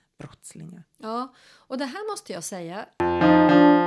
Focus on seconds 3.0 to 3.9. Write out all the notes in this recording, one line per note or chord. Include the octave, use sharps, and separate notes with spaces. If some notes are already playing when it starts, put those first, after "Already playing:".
Already playing: F2
F3 D#4
F3 D4